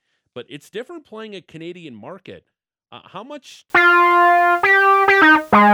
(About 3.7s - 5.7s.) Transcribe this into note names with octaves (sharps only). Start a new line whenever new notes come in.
F4
G4
G4
D#4
G#3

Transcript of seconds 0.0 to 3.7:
but it's different playing a Canadian market. Uh, how much?